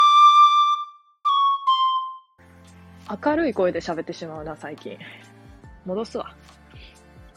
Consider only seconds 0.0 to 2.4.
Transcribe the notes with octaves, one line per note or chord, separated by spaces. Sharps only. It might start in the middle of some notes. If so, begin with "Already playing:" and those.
Already playing: D6
D6
C#6
C6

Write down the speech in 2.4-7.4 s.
明るい声で喋ってしまうな、最近。戻すわ。